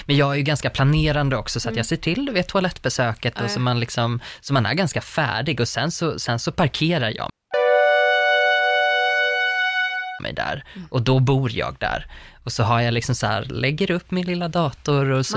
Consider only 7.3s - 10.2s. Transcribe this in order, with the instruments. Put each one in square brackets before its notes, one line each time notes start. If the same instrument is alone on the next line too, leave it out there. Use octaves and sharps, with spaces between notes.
[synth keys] B4 D5 [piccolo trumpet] F#5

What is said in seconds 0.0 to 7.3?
Men jag är ju ganska planerande också så att jag ser till, vet, toalettbesöket och Mm. Så man liksom, så man är ganska färdig och sen så, sen så parkerar jag